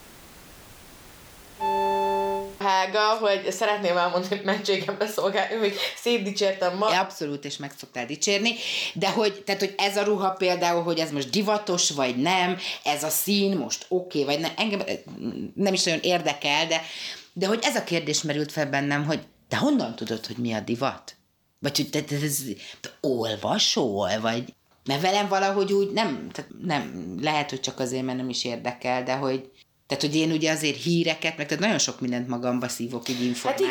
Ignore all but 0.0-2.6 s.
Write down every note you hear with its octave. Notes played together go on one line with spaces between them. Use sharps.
G3 A5